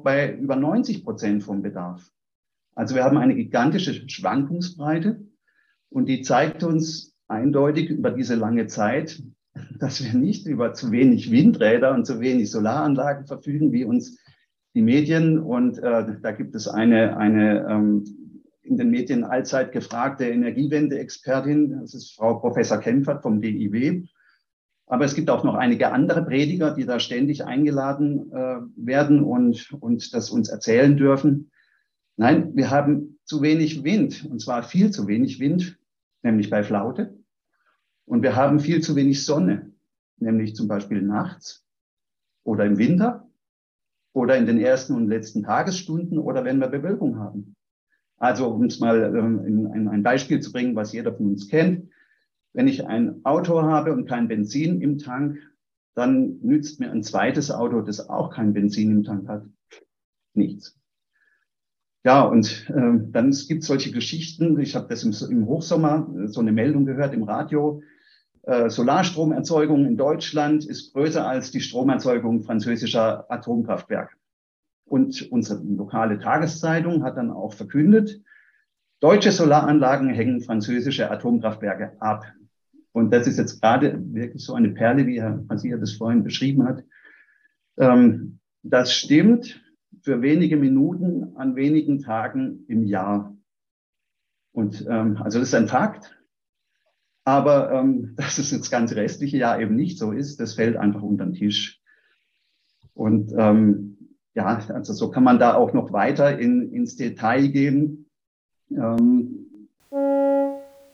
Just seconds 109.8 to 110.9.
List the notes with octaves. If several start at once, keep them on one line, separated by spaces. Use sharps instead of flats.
C#4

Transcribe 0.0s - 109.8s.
bei über 90 Prozent vom Bedarf. Also wir haben eine gigantische Schwankungsbreite und die zeigt uns eindeutig über diese lange Zeit, dass wir nicht über zu wenig Windräder und zu wenig Solaranlagen verfügen, wie uns die Medien und äh, da gibt es eine, eine ähm, in den Medien allzeit gefragte Energiewende-Expertin, das ist Frau Professor Kempfert vom DIW, aber es gibt auch noch einige andere Prediger, die da ständig eingeladen äh, werden und, und das uns erzählen dürfen. Nein, wir haben zu wenig Wind, und zwar viel zu wenig Wind, nämlich bei Flaute. Und wir haben viel zu wenig Sonne, nämlich zum Beispiel nachts oder im Winter oder in den ersten und letzten Tagesstunden oder wenn wir Bewölkung haben. Also um es mal ähm, in, in ein Beispiel zu bringen, was jeder von uns kennt. Wenn ich ein Auto habe und kein Benzin im Tank, dann nützt mir ein zweites Auto, das auch kein Benzin im Tank hat, nichts. Ja, und äh, dann gibt es solche Geschichten. Ich habe das im, im, Hochsommer äh, so eine Meldung gehört im Radio. Äh, Solarstromerzeugung in Deutschland ist größer als die Stromerzeugung französischer Atomkraftwerke. Und unsere lokale Tageszeitung hat dann auch verkündet, deutsche Solaranlagen hängen französische Atomkraftwerke ab. Und das ist jetzt gerade wirklich so eine Perle, wie Herr Masia das vorhin beschrieben hat. Ähm, das stimmt für wenige Minuten an wenigen Tagen im Jahr. Und ähm, also das ist ein Fakt. Aber ähm, dass es das ganze restliche Jahr eben nicht so ist, das fällt einfach unter den Tisch. Und ähm, ja, also so kann man da auch noch weiter in, ins Detail gehen. Ähm,